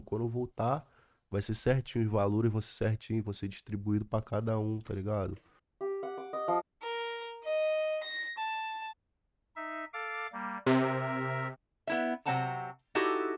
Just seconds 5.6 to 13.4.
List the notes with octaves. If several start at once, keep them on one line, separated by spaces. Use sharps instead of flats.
G4
F#5
D6
D#5
F3
A#4
D#5
A#6
A5
D#4 E5
A4 F5 D6
G3 A#3
C3 A#4 E5
B3 E4 E5
C3 F#3 C4 F#5 A5 A#5
D#4 E4 F#4 G4 A4